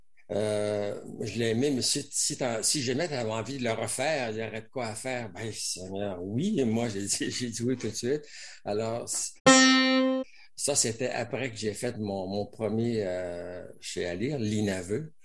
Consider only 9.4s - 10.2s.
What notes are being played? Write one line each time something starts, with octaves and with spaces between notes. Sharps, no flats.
C4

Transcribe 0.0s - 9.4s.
Euh, je l'ai aimé, mais si, si, si jamais tu avais envie de le refaire, il y aurait de quoi à faire. Ben, oui, et moi, j'ai dit, j'ai dit oui tout de suite. Alors,